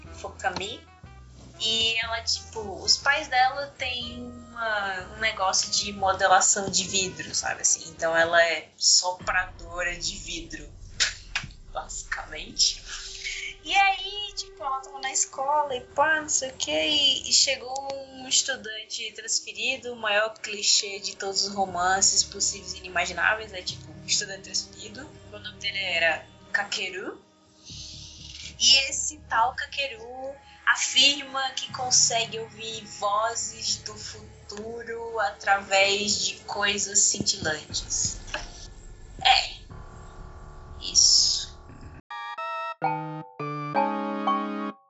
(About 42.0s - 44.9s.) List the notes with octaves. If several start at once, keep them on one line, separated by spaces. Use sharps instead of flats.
G#5 A#5 D6
E5 A#5 E6
D#3 B4 G5 A5
D3 A4 D6
G#3 C#4 D#4 C#5 G#5 A5
G5 C#6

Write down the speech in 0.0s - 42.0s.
Fukami, e ela, tipo, os pais dela têm uma- um negócio de modelação de vidro, sabe assim? Então ela é sopradora de vidro, basicamente. E aí, tipo, ela tava na escola e pá, não sei o que, e, e chegou um estudante transferido, o maior clichê de todos os romances possíveis e inimagináveis, é tipo, um estudante transferido. O nome dele era Kakeru. E esse tal Kakeru afirma que consegue ouvir vozes do futuro através de coisas cintilantes. É. Isso.